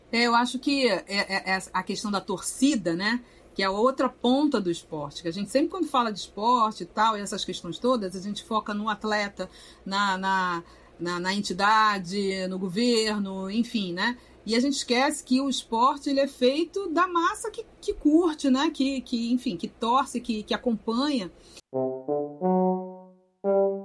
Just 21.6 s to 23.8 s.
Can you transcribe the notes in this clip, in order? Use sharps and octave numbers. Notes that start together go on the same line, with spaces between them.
C3
D3
F#3
G3